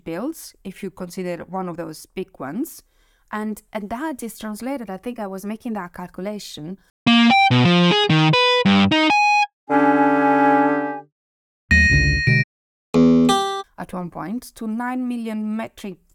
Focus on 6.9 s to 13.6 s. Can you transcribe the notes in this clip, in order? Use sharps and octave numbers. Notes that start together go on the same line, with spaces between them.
A#3
G5
B2
F3
G#4
D#3
B4
G2
D#4
G#5
D3 C#4 D4 G4 G#5
D#2 F#3 A3 A#6 D#7
G#1 C#2 D3
B2 D3 G#3 D7
E2
G4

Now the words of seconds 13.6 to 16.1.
at one point, to 9 million metric